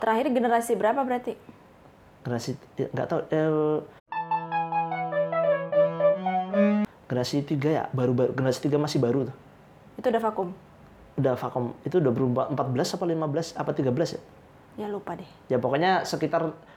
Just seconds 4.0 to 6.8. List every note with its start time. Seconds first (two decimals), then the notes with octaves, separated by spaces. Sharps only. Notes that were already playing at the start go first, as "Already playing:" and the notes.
4.12 E3 A5
4.31 A5
4.52 G#5
4.72 G#5
4.91 F#5
5.12 D5
5.32 E5
5.43 D5
5.52 C#5
5.72 E3 D5
6.00 D5
6.13 F#3
6.26 F#5
6.52 G#3 D5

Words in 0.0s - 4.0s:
Terakhir generasi berapa berarti? Generasi nggak tahu eh,